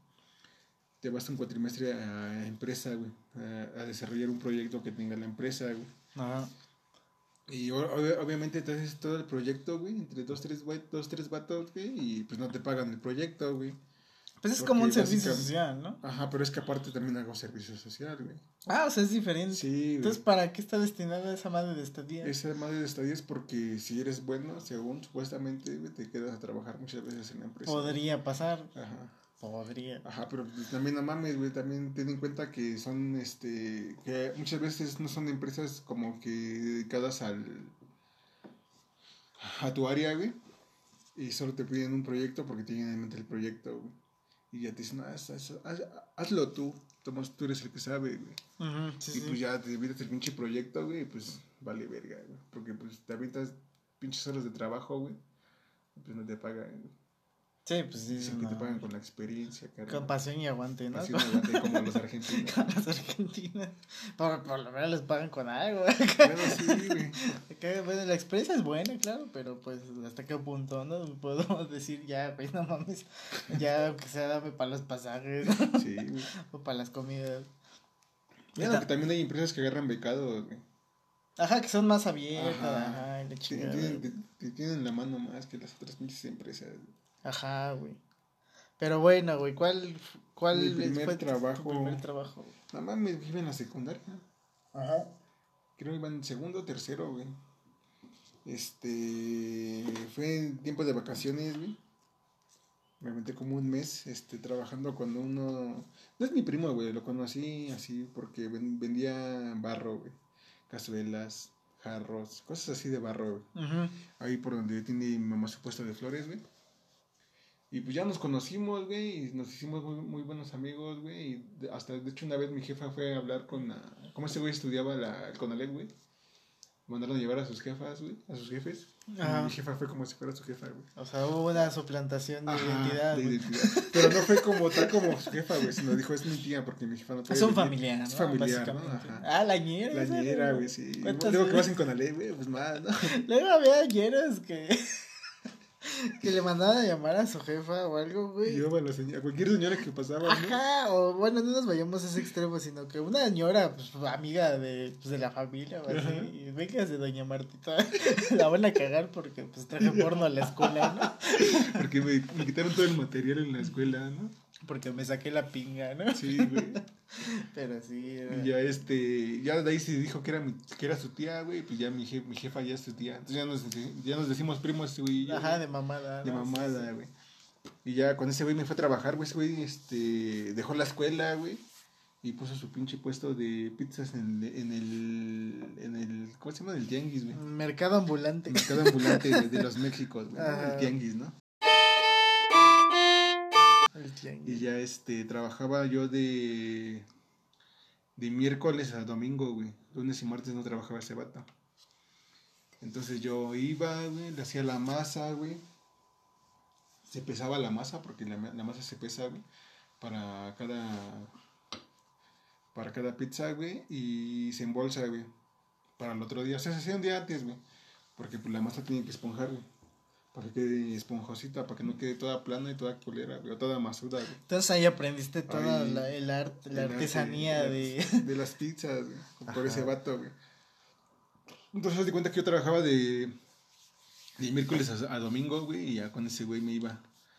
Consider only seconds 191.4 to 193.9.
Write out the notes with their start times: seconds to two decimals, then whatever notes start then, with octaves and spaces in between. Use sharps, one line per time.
191.63 A4 D#5
192.01 A4
192.52 E4 D6
192.91 F4
193.53 A4 D6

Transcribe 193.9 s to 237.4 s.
El tianguis. Y ya este trabajaba yo de de miércoles a domingo, güey. Lunes y martes no trabajaba ese vato. Entonces yo iba, güey, le hacía la masa, güey. Se pesaba la masa porque la, la masa se pesa, güey, para cada para cada pizza, güey, y se embolsa, güey, para el otro día. O sea, se hacía un día antes, güey, porque pues la masa tiene que esponjar, güey, para que quede esponjosita, para que no quede toda plana y toda culera, güey, o toda masuda, güey. Entonces ahí aprendiste toda la, el arte, la artesanía de... De las pizzas, güey, por ese vato, güey. Entonces, te di cuenta que yo trabajaba de, de miércoles a, a domingo, güey, y ya con ese güey me iba